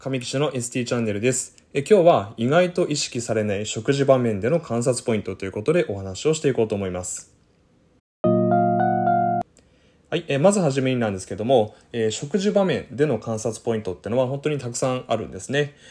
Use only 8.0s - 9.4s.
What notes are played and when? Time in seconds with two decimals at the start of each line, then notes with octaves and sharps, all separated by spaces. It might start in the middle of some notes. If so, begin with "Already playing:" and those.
8.24 A#2 F#3 A#3 F4 D#5
8.51 F5
8.80 F#5
9.07 F5